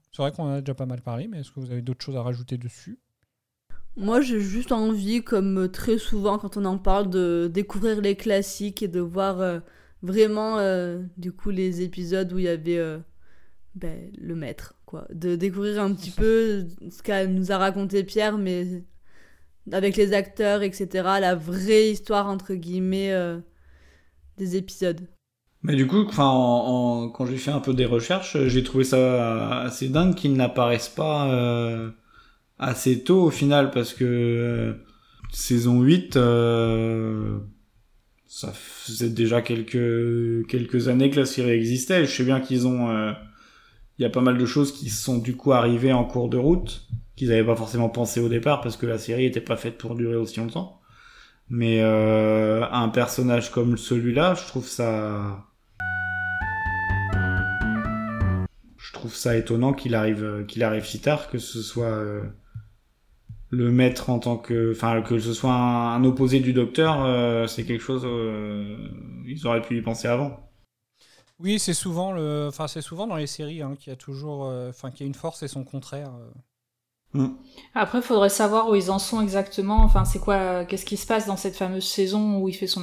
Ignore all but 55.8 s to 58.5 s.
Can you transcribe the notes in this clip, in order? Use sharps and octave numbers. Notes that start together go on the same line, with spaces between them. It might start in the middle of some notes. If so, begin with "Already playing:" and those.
Already playing: F#2 F#5
F#2 A5
F#2
G2
E5
F#2 F#5
G2
A2
D5
A2 E5
D5
F#2